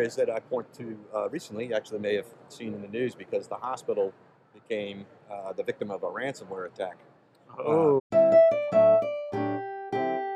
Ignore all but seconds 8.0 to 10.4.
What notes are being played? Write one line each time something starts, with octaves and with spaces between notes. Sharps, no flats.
D3 G3 C4 E4 E5
E5
D5
A2 F#3 A3 D4 E5
D5
A2 F#3 A3 D4 G4
D3 F#3 C4 E4 G4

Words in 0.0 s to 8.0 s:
is that I point to uh, recently. You actually may have seen in the news because the hospital became uh, the victim of a ransomware attack. Oh,